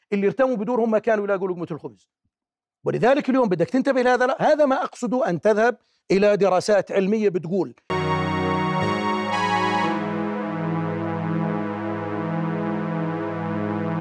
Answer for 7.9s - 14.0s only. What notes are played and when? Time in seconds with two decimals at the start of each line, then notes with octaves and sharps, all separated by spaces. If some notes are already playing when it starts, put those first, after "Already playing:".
Already playing: F#2 D#3 F#3 A#5 C#6
8.80 G#2 F#3 A#5 C#6
9.31 G#5 B5
9.82 G#2 E3